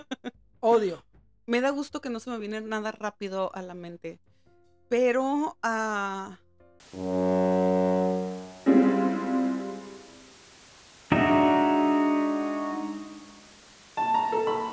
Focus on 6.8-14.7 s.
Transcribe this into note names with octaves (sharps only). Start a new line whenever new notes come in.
F#2
G3 G#3 C4 E4 F4
G#3 D4 D#4 F#4 E5
A5
A#5
A4
B5